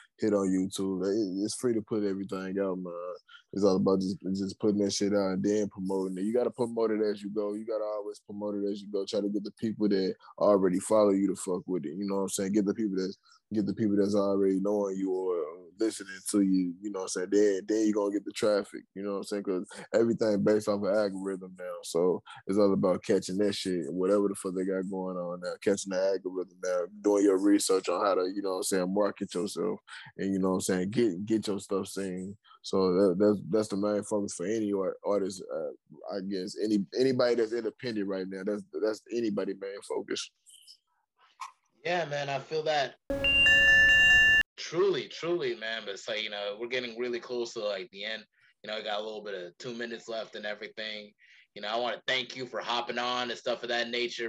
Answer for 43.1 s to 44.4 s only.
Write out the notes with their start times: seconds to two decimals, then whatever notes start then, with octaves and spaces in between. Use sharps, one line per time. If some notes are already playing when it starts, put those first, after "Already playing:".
Already playing: C#4
43.24 F7
43.46 A6
43.68 A6
43.89 F7
44.10 A6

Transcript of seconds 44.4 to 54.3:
Truly, truly, man. But it's like, you know, we're getting really close to like the end. You know, I got a little bit of two minutes left and everything. You know, I want to thank you for hopping on and stuff of that nature,